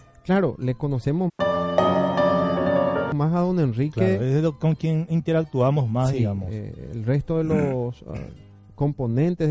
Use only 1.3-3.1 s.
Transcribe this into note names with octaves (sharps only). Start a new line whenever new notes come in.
F2 D5
C#3 F#3 D#5
F2 D5
C#3 F#3 C#5
D5
C#5
A#2 A#4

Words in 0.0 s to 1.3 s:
Claro, le conocemos